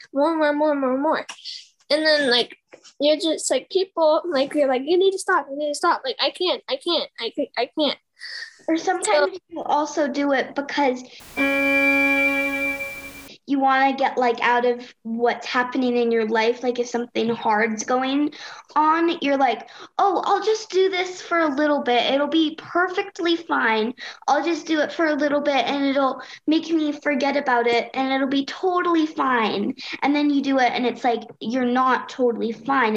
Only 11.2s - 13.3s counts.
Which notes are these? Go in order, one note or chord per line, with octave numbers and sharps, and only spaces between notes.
C#4 D7